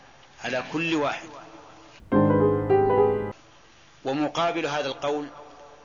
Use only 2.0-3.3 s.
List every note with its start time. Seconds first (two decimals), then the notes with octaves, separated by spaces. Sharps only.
2.12 G#2 D#3 G#3 D4 C5
2.30 B4
2.40 G#4
2.70 G4
2.90 B4
2.98 G#4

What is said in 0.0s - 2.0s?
على كل واحد.